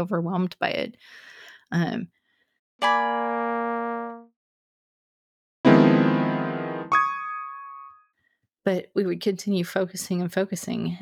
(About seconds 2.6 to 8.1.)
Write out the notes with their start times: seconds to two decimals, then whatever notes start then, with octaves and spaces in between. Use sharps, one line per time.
2.82 A#3 D5 G#5 B5
5.65 D#3 F3 G#3 B3 C4 E4
6.92 C#6 D#6 G#6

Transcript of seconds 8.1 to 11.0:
but we would continue focusing and focusing,